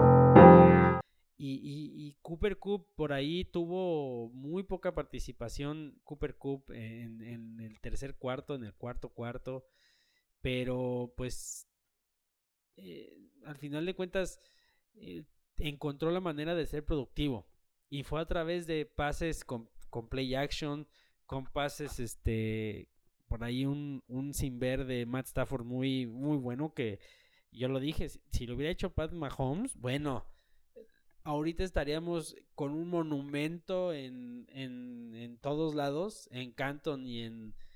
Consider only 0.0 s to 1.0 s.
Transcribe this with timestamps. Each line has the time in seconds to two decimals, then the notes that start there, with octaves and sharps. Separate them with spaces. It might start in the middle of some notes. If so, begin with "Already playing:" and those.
Already playing: F1
0.35 F2 C3 D#3 G3